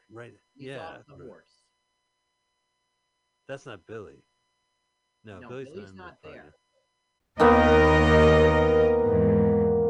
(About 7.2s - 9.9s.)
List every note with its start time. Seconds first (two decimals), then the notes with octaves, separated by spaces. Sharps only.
7.40 D#2 D#3 A#3 B3 A#4 D#5
9.01 E2 G#2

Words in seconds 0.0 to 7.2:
Right. He's yeah. off the right. horse. That's not Billy. No, No, Billy's, Billy's in the not party. there.